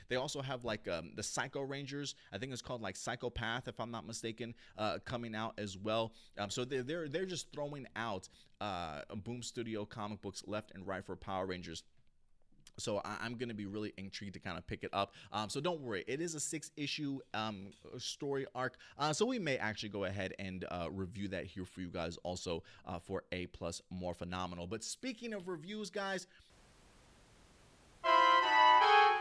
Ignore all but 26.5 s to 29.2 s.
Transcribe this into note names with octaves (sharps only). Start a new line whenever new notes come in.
E4 F4 C5 E5 B5 C6
D#4 F#4 A5 B5
F#4 G#4 A4 G5 G#5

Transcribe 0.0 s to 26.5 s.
They also have like um, the Psycho Rangers. I think it's called like Psychopath, if I'm not mistaken, uh, coming out as well. Um, so they're, they're they're just throwing out uh, Boom Studio comic books left and right for Power Rangers. So I, am going to be really intrigued to kind of pick it up. Um, so don't worry, it is a six issue um, story arc. Uh, so we may actually go ahead and uh, review that here for you guys also uh, for A plus Morphinominal. But speaking of reviews, guys,